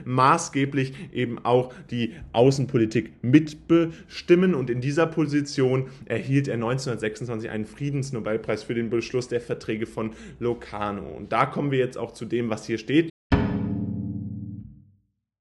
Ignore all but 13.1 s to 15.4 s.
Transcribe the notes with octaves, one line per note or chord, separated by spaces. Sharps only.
A#1 G2 C#3 G#3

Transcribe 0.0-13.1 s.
maßgeblich eben auch die Außenpolitik mitbestimmen. Und in dieser Position erhielt er 1926 einen Friedensnobelpreis für den Beschluss der Verträge von Locarno. Und da kommen wir jetzt auch zu dem, was hier steht.